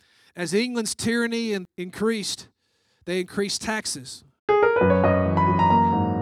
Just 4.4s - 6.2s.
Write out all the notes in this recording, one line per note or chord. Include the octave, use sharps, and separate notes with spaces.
G#4
A#4
B4
F#2
C#5
F#2 D#5
E3
B5
F#2
A#5
A#3 A#5
G#2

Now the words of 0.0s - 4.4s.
As England's tyranny increased, they increased taxes.